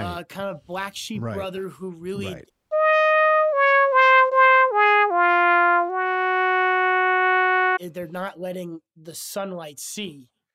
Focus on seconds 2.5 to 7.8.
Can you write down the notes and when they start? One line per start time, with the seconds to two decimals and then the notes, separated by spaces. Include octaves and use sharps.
2.73 D#5
3.53 C#5
3.92 C5
4.31 C5
4.71 G#4
5.10 F4
5.89 F#4